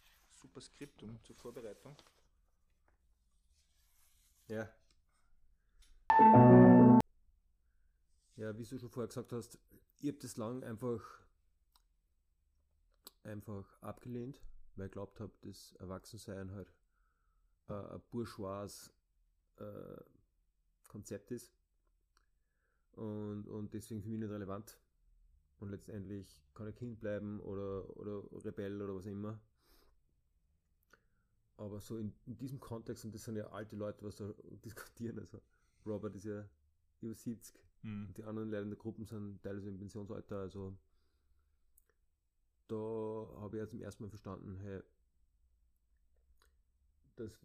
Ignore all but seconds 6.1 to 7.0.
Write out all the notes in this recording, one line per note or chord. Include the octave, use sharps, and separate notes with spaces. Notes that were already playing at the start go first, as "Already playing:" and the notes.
Already playing: A5
A3
B2
F#3
B2
A3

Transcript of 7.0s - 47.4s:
Ja, wie du schon vorher gesagt hast, ich habe das lang einfach, einfach abgelehnt, weil ich glaubt habe, das Erwachsensein halt äh, ein bourgeois äh, Konzept ist. Und, und deswegen für mich nicht relevant. Und letztendlich kann er Kind bleiben oder, oder Rebell oder was immer. Aber so in, in, diesem Kontext, und das sind ja alte Leute, was da diskutieren, also Robert ist ja über 70 mhm. und die anderen Leute in der Gruppe sind teilweise im Pensionsalter, also da habe ich ja zum ersten Mal verstanden, hey, das,